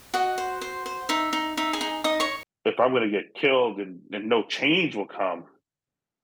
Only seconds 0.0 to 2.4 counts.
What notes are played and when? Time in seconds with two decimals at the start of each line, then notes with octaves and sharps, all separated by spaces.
0.14 F#4 D#5 F#5
0.38 C5
0.61 C5
0.86 C5
1.09 D#4 E5
1.33 D#4
1.57 D#4 E5
1.73 G#4 G#5
1.81 D#4
2.04 D#4 D#5 D#6
2.20 C#5 C#6